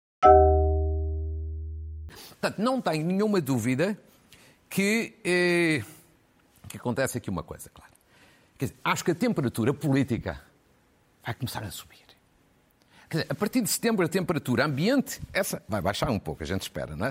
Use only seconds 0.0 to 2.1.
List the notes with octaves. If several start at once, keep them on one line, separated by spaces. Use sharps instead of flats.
D#2 G4 D#5 F#5 E6